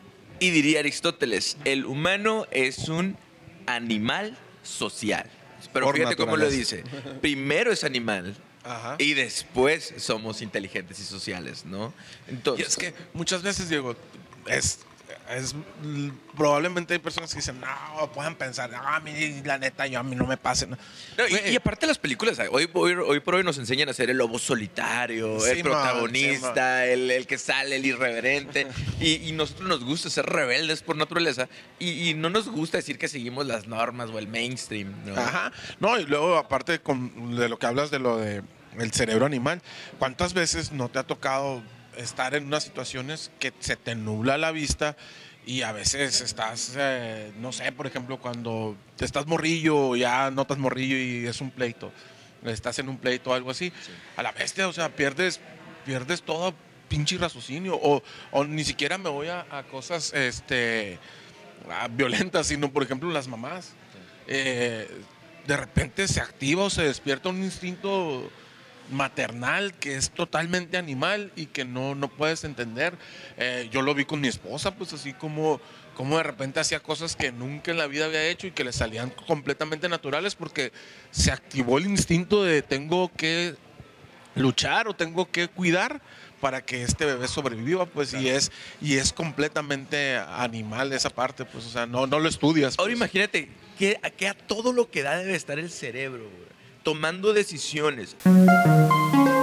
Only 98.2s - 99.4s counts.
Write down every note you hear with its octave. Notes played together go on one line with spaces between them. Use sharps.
F#3
F5
D#3
C6
C#4
C5